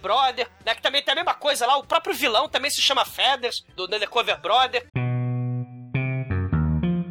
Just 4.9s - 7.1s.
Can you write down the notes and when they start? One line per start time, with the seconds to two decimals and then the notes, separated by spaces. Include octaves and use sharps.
4.96 B2
5.94 C3
6.30 F#2
6.52 D#2
6.83 F3